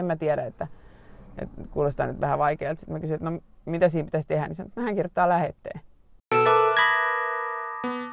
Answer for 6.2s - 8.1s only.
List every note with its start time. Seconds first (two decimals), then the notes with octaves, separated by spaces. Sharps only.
6.32 B2 A4 D7 E7
6.46 A#4 B4 E5 A5 D6 A6
6.77 B5 D#6 G#6 A#6
7.84 B3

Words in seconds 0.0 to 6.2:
mä tiedä, että, että kuulostaa nyt vähän vaikealta. Sitten mä kysyin, että no mitä siinä pitäisi tehdä, niin sanoin, että hän kirjoittaa lähetteen.